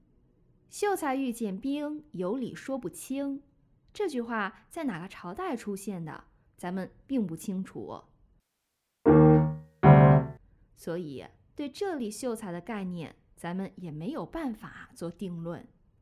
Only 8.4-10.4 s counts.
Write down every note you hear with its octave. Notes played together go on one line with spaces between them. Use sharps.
D#2 D#3 A#3
D2 C3 G3 C4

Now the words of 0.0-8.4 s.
“秀才遇见兵，有理说不清。”这句话在哪个朝代出现的，咱们并不清楚，